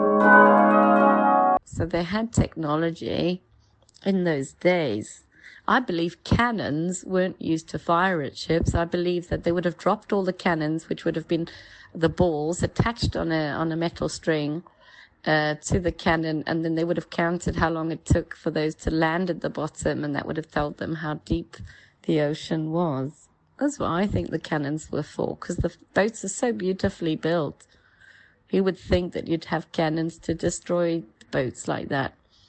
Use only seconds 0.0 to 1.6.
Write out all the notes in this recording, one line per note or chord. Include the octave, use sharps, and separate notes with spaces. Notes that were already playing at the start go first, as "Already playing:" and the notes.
Already playing: G#2 D#3 C#5 F5
C#3 G#3 B3 D#4 B4
C#5
F5
D#5
D#5
F5
F#3 C#4 D#5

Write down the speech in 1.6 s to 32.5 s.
So they had technology in those days. I believe cannons weren't used to fire at ships. I believe that they would have dropped all the cannons, which would have been the balls attached on a on a metal string uh, to the cannon, and then they would have counted how long it took for those to land at the bottom, and that would have told them how deep the ocean was. That's what I think the cannons were for, because the boats are so beautifully built. Who would think that you'd have cannons to destroy boats like that?